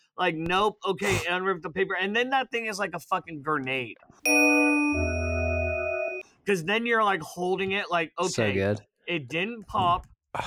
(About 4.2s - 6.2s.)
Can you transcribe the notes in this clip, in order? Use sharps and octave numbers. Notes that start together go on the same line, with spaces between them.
D4 B4 D#5 F#5 D#7
E2 F#4 D#5 E5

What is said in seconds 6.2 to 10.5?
because then you're like holding it, like, okay, So good. it didn't pop.